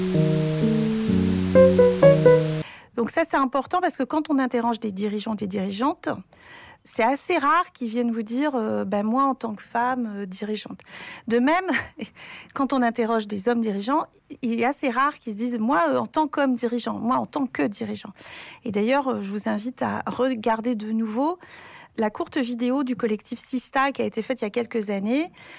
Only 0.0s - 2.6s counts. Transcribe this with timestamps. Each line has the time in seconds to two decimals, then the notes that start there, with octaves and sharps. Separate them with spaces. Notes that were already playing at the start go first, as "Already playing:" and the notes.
Already playing: F#3
0.14 D#3
0.61 A3
1.08 F#2
1.55 F#3 C5
1.78 B4
2.02 D#3 C#5
2.25 B4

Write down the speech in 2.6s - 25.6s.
Donc, ça, c'est important parce que quand on interroge des dirigeants et dirigeantes, c'est assez rare qu'ils viennent vous dire euh, ben moi en tant que femme euh, dirigeante. De même, quand on interroge des hommes dirigeants, il est assez rare qu'ils se disent moi euh, en tant qu'homme dirigeant, moi en tant que dirigeant. Et d'ailleurs, je vous invite à regarder de nouveau la courte vidéo du collectif Sista qui a été faite il y a quelques années,